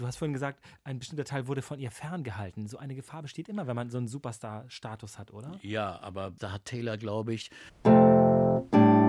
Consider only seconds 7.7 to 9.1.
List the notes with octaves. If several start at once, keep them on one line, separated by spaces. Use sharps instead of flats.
F2 C3 A3 C4
A2 G3 D4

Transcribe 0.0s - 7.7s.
Du hast vorhin gesagt, ein bestimmter Teil wurde von ihr ferngehalten. So eine Gefahr besteht immer, wenn man so einen Superstar-Status hat, oder? Ja, aber da hat Taylor, glaube ich,